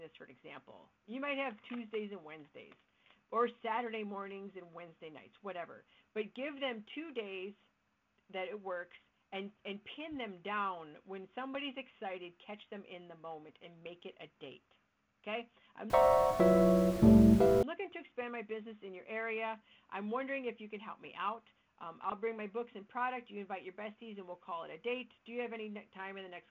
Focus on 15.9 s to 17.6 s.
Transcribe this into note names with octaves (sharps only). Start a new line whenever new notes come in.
C5 D5 E5 F#5 A#5 C#6
F#3 E4 F4 B4 C#5 E5
C2 A2 G3 A3
G4 B4 E5 F5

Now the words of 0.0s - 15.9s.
this for an example. You might have Tuesdays and Wednesdays or Saturday mornings and Wednesday nights, whatever. But give them two days that it works and and pin them down when somebody's excited catch them in the moment and make it a date okay? I'm